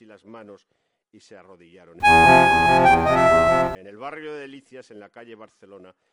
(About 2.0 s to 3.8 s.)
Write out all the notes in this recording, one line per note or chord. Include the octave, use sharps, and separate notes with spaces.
E2 G#5
C3 F3
E2
C3 F3
E2 G5
C3 F3 D#5
E5
E2
C3 F3